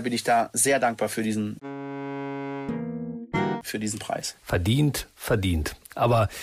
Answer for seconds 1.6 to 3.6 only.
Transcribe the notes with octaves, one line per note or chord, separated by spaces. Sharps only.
C#3
E2 A#3
D3 E3 G3 A#3 F#4 G4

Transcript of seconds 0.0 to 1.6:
bin ich da sehr dankbar für diesen,